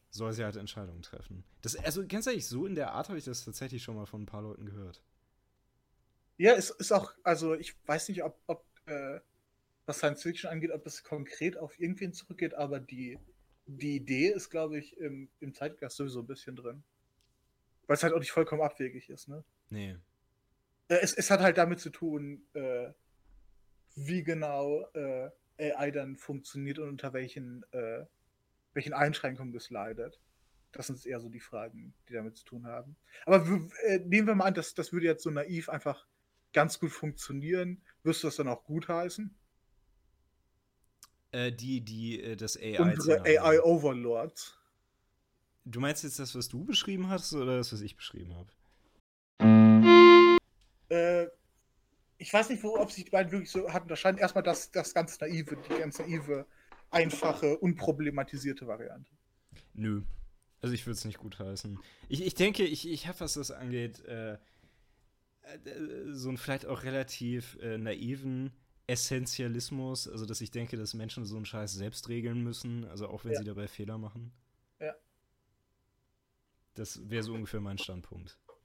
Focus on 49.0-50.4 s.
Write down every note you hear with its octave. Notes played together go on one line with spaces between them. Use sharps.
A2
F4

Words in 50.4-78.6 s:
Äh, ich weiß nicht, wo, ob sich die beiden wirklich so hatten. Da scheint erstmal das, das ganz naive, die ganz naive, einfache, unproblematisierte Variante. Nö. Also ich würde es nicht gut heißen. Ich, ich denke, ich, ich habe, was das angeht, äh, so einen vielleicht auch relativ äh, naiven Essentialismus, also dass ich denke, dass Menschen so einen Scheiß selbst regeln müssen, also auch wenn ja. sie dabei Fehler machen. Ja. Das wäre so ungefähr mein Standpunkt.